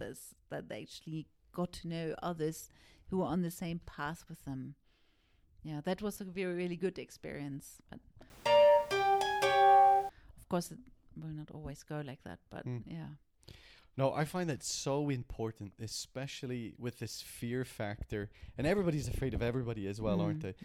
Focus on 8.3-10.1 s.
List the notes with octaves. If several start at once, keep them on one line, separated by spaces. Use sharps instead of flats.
A#3 D5 A#5
G4 G5
G#5
G4 C#5 G5